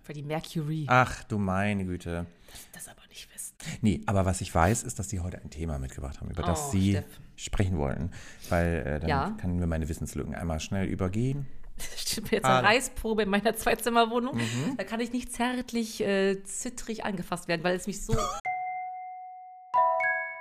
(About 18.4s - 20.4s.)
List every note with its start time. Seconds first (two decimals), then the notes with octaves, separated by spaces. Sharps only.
18.45 F#5 C7
19.74 E5 F#5 B5
20.00 G#6 C#7